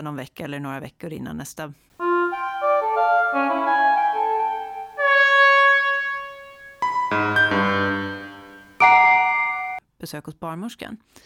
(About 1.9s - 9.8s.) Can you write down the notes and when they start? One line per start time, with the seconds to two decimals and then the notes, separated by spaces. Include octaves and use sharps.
2.00 F4
2.32 G5
2.62 D5
2.82 A4
2.96 F5
3.34 C#4
3.49 E4
3.66 G#5
3.96 G5
4.15 A4
4.39 G5
4.99 C#5
6.82 B5
7.11 G#2
7.36 G6
7.51 G2
8.80 F#5 A#5 D6 C7 D7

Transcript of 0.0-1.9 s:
någon vecka eller några veckor innan nästa